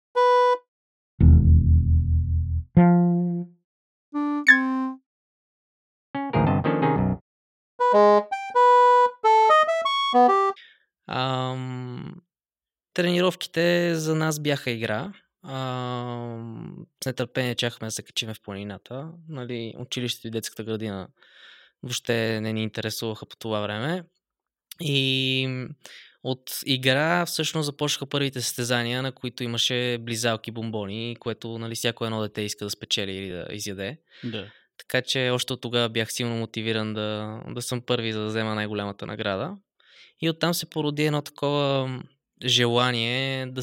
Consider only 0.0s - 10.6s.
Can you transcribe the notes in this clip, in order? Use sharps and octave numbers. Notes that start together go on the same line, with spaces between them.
B4
E1 D#2
F3
D4
C4 G#6 A6 C#7
C#4
A1 D2 G#2 F3 G#4 A#4
G1 G2 C3 D#5 A5
D#3 F3 A#3 C#4 D4 A4
C3 D#3 C#4 D#4 G#4
B1 F#2
B4
G#3
G5
B4
A4
D#5
E5
C#6
B3
G4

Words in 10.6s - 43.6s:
Ам, тренировките за нас бяха игра. Ам, с нетърпение чакахме да се качиме в планината. Нали, училището и детската градина въобще не ни интересуваха по това време. И от игра всъщност започнаха първите състезания, на които имаше близалки, бомбони, което нали, всяко едно дете иска да спечели или да изяде. да. Така че още от тогава бях силно мотивиран да, да съм първи, за да взема най-голямата награда. И оттам се породи едно такова желание да